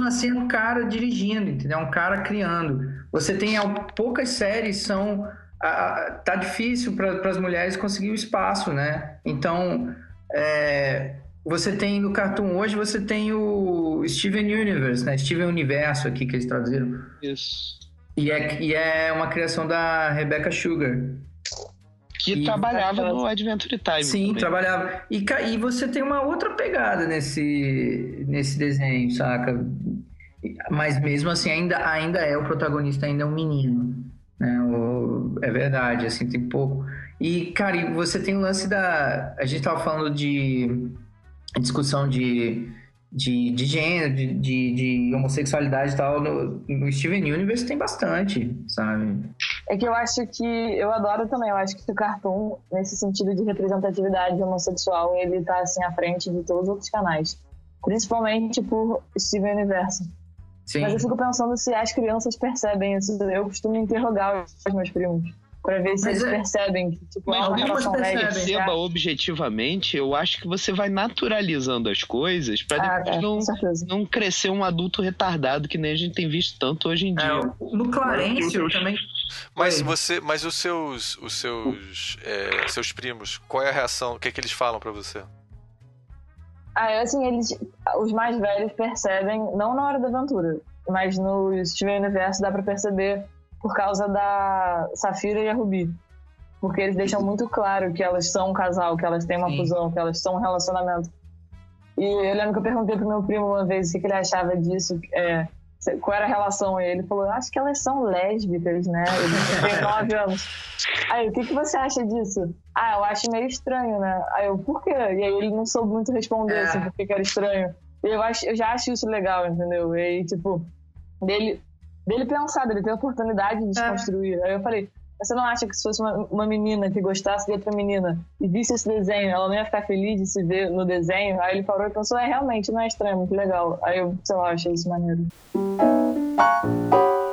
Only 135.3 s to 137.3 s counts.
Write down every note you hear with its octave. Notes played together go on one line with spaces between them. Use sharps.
G3
B3 D#4 C#5 E5 G#5
D4
F5 G#5 A#5 C#6 F#6
A#1
G4 C#5 F#5 B5 D#6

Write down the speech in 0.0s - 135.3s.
mesmo assim é um cara dirigindo, entendeu? É um cara criando. Você tem poucas séries são a- a- tá difícil para as mulheres conseguir o espaço, né? Então é, você tem no Cartoon hoje você tem o Steven Universe, né? Steven Universo aqui que eles traduziram Isso. e é, e é uma criação da Rebecca Sugar. Que E- trabalhava no Adventure Time. Sim, também. trabalhava. E, e você tem uma outra pegada nesse, nesse desenho, saca? Mas mesmo assim, ainda, ainda é o protagonista, ainda é um menino. Né? O, é verdade, assim, tem pouco. E, cara, e você tem o lance da. A gente tava falando de discussão de, de, de gênero, de, de, de homossexualidade e tal. No, no Steven Universe tem bastante, sabe? É que eu acho que. Eu adoro também. Eu acho que o Cartoon, nesse sentido de representatividade homossexual, ele tá assim à frente de todos os outros canais. Principalmente por Steven Universe. Sim. Mas eu fico pensando se as crianças percebem isso. Eu costumo interrogar os meus primos. Pra ver se Mas eles é- percebem que, tipo, Mas é uma relação percebem. lésbica. perceba objetivamente, eu acho que você vai naturalizando as coisas pra Ah, depois é, não, não crescer um adulto retardado que nem a gente tem visto tanto hoje em dia. É, no Clarencio também. Mas Oi. você, mas os seus, os seus, é, seus primos, qual é a reação? O que é que eles falam pra você? Ah, assim, eles, os mais velhos percebem, não na hora da aventura, mas no Steven Universo dá pra perceber por causa da Safira e a Ruby. Porque eles deixam muito claro que elas são um casal, que elas têm uma Sim. fusão, que elas são um relacionamento. E eu lembro que eu perguntei pro meu primo uma vez o que, ele achava disso, é, qual era a relação. E ele falou, acho que elas são lésbicas, né? Ele tem nove anos. Aí, o que, que você acha disso? Ah, eu acho meio estranho, né? Aí eu, por quê? E aí ele não soube muito responder, É. assim, por que era estranho. Eu, acho, eu já acho isso legal, entendeu? E aí, tipo, dele, dele pensar, dele ter a oportunidade de É. desconstruir. Aí eu falei, você não acha que se fosse uma, uma menina que gostasse de outra menina e visse esse desenho, ela não ia ficar feliz de se ver no desenho? Aí ele parou e pensou, é, realmente, não é estranho, muito legal. Aí eu, sei lá, achei isso maneiro.